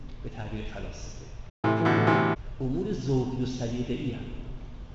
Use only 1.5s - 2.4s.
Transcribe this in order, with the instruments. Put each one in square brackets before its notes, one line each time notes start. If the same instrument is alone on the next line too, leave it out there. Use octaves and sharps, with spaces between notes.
[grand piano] A2 [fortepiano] C3 E3
[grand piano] E3
[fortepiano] B2 D3
[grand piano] A2
[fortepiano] C3 E3
[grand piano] A2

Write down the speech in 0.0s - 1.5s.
به تعبیر فلاسفه.